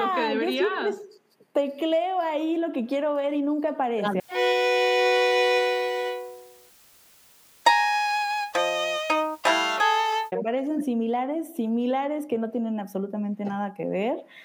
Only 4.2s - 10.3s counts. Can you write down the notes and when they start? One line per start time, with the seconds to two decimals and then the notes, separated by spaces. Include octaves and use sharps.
4.32 F#4 B4
7.66 G#5 A#5
8.55 F3 D#5
9.10 D#4
9.45 G3 A3 E4 F5
9.80 G#4 A4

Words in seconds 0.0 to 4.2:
Lo que debería tecleo ahí lo que quiero ver y nunca aparece.